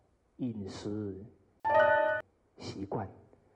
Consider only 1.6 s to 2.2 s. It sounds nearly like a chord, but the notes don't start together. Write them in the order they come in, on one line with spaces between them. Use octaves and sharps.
A5 D5 D#5 F#6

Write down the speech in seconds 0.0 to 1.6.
饮食